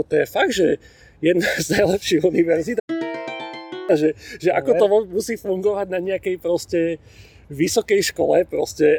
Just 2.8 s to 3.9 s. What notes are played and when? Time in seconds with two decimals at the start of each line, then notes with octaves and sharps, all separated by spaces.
2.89 E4
3.01 A#4
3.14 C5
3.27 G5
3.40 A5
3.53 C6
3.72 F#4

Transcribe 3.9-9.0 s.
a že, že ako to musí fungovať na nejakej proste vysokej škole proste,